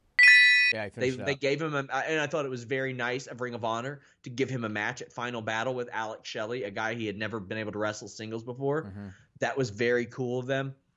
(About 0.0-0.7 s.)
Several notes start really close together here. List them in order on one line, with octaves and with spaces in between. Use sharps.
B6 D#7 A6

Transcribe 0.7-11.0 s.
Yeah, he finished they, up. They gave him, a, and I thought it was very nice of Ring of Honor to give him a match at Final Battle with Alex Shelley, a guy he had never been able to wrestle singles before. Mm-hmm. That was very cool of them.